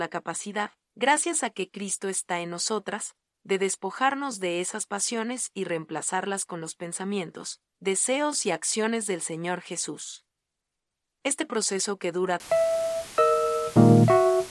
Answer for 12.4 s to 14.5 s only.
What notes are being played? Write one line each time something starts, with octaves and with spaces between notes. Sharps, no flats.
E5
A#4 D#5 E6
A#2 D#3 G#3 A#3
F#4 E5